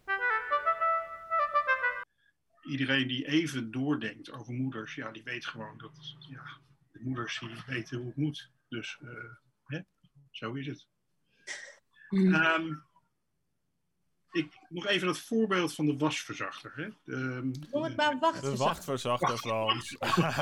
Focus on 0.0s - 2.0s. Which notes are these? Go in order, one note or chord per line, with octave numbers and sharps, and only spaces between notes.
G4
B4
A4
D5
E5
E5
E5
D5
D5
C5
B4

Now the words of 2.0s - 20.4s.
iedereen die even doordenkt over moeders, ja, die weet gewoon dat ja, de moeders die weten hoe het moet. Dus uh, hè, zo is het. Mm. Um, ik, nog even het voorbeeld van de wasverzachter. Hè? De, Noem het maar wachtverzachter. De wachtverzachter, Frans.